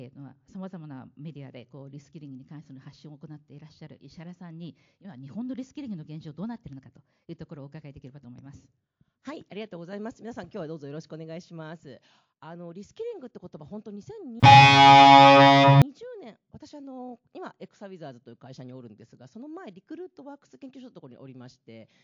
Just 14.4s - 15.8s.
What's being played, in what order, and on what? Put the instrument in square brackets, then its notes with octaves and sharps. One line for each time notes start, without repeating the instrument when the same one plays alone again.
[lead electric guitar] C#3 G#5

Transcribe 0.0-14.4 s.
さまざまなメディアでこうリスキリングに関する発信を行っていらっしゃる石原さんに、今、日本のリスキリングの現状、どうなっているのかというところをお伺いできればと思います。はい、ありがとうございます。皆さん今日はどうぞよろしくお願いします。あのリスキリングって言葉本当2020